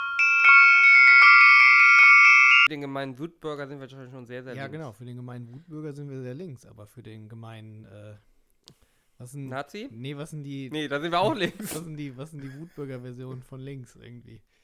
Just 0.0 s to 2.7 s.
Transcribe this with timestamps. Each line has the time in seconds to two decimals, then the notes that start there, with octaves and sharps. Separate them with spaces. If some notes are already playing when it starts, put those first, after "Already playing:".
Already playing: C#6 F6
0.19 D7 E7
0.40 D7
0.44 C#6 F6 C#7 D#7
0.84 C#7
0.95 C7
1.07 B6 C#7
1.22 D6 F6 C7 D7
1.41 C#7 D#7
1.60 C7 D7
1.80 C#7 D#7
1.99 D6 F6 C#7 D#7
2.25 D7 E7
2.50 D#7 F7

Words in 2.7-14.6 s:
den gemeinen Wutbürger sind wir schon sehr, sehr ja, links. genau. Für den gemeinen Wutbürger sind wir sehr links, aber für den gemeinen, äh, was sind, Nazi? nee, was sind die, Nee, da sind wir auch links. was sind die, was sind die Wutbürger-Versionen von links irgendwie?